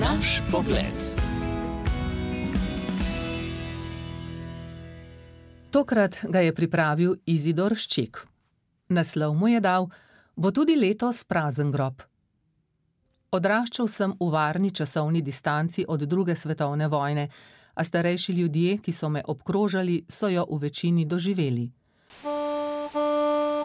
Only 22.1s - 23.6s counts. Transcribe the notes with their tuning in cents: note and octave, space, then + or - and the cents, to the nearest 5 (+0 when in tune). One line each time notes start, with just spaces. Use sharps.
D4 +0
D4 +15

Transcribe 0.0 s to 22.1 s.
Naš pogled. Tokrat ga je pripravil Izidor Šček. Naslov mu je dal: Bo tudi letos prazen grob. Odraščal sem v varni časovni distanci od druge svetovne vojne, a starejši ljudje, ki so me obkrožali, so jo v večini doživeli.